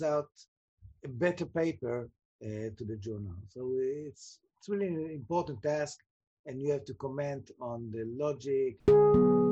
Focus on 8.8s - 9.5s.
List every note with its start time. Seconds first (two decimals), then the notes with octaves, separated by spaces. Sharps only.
8.88 D3 G#4
9.14 F#3 B3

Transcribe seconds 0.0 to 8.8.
out a better paper uh, to the journal. So it's it's really an important task, and you have to comment on the logic